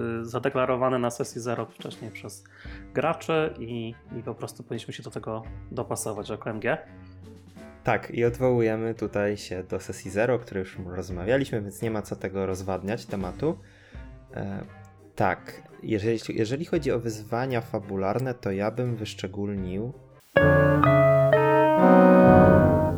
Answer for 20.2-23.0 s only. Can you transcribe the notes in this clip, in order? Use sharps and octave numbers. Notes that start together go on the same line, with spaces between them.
F2 D3 D4 C#5
C#3 E5 D#6
D#4 A4 D#5
F#3 B3 C4
G1 F2